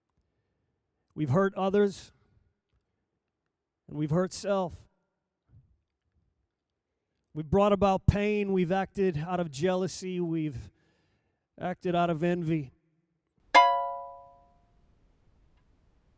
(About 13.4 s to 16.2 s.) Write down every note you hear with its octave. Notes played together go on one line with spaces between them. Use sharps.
C#5 F5 G#5 B5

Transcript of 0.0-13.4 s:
We've hurt others. And we've hurt self. We've brought about pain. We've acted out of jealousy. We've acted out of envy.